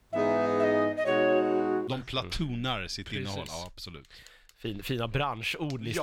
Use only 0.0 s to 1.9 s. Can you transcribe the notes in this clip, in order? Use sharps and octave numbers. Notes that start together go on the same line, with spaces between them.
G#2 E3 B3 D#4 G#4 E5
E5
D#5
D#5
B2 G#3 D#4 F#4 C#5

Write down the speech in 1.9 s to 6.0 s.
de platoonar sitt Precis. innehåll, ja absolut. Fin, fina branschord ni Ja.